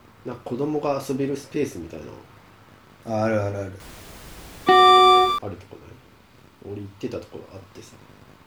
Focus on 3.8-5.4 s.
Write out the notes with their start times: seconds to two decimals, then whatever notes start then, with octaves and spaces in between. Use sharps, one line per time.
4.69 F#4 D6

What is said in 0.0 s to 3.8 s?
なんか子供が遊べるスペースみたいなのああるあるある。